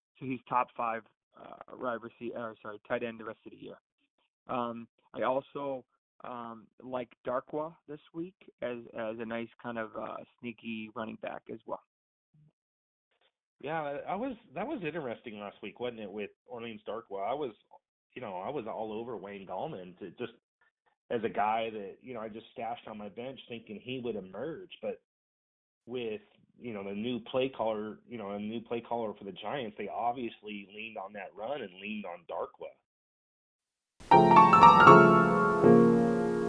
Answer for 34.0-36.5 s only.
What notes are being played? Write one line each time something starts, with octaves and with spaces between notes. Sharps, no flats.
C#3 F3 A3 G5 A#5
A#5
A5 C#6
E6
A#5 D6
F6
C#3 F3 A3 C#6 E6
C#3 F3 A#3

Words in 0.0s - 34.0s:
So he's top five uh, wide sorry, tight end the rest of the year. Um, I also um, like Darkwa this week as as a nice kind of uh, sneaky running back as well. Yeah, I was that was interesting last week, wasn't it? With Orleans Darkwa, I was, you know, I was all over Wayne Gallman to just as a guy that you know I just stashed on my bench thinking he would emerge, but with you know the new play caller, you know, a new play caller for the Giants, they obviously leaned on that run and leaned on Darkwa.